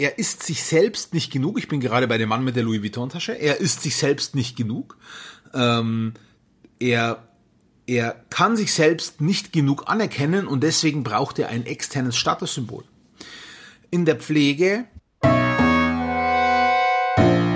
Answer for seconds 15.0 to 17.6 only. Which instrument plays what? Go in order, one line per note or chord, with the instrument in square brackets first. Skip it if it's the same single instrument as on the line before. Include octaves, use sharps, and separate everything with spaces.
[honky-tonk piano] B1 E5 [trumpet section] D#4 C#5
[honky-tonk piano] E2
[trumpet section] B4 C5 F#5
[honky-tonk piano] A#1 F3